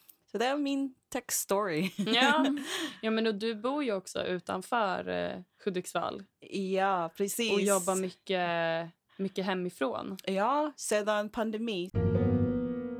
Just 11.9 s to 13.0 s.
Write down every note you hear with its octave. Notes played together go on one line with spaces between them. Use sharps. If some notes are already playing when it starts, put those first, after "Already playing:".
G#1 F#2 F3 A#3
B3